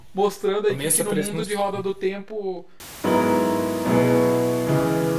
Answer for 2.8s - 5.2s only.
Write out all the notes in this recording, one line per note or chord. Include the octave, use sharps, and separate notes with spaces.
G#2 F#3 B3 E4 A#4
B2 F#3 B3 E4 G#4
C#2 C#3 E3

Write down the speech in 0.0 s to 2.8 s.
mostrando aí que no mundo de roda do tempo